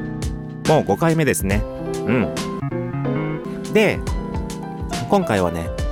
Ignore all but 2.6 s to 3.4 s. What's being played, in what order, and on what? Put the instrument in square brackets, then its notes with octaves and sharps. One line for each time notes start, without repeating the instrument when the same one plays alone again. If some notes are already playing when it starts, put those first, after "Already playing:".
[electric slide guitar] C#3
[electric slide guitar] B2 [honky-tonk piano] F3
[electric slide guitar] C#3
[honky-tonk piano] G#3 B3
[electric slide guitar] D#3